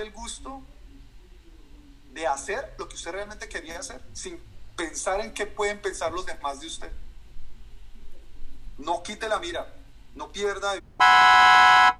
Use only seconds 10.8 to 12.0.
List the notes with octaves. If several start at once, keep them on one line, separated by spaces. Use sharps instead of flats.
F#5 G#5 B5 C6 E6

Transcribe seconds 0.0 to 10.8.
el gusto de hacer lo que usted realmente quería hacer, sin pensar en qué pueden pensar los demás de usted. No quite la mira, no pierda de